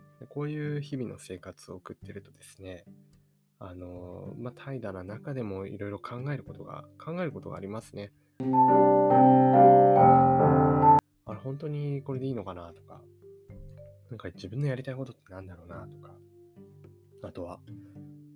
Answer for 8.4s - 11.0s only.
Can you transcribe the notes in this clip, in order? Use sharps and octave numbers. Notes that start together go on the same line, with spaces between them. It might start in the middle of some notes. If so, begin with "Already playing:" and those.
Already playing: C3
A5
G3 D4
C3 G5
G3 D4 F5
F1 G5
F2 D3
A5